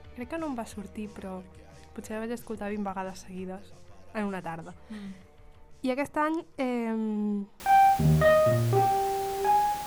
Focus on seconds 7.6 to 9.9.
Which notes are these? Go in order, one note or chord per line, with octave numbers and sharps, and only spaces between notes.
G5
D#2
D#5
A#2
G4
G#5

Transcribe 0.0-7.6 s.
crec que no em va sortir, però potser la vaig escoltar 20 vegades seguides en una tarda. Mm. I aquest any, eh,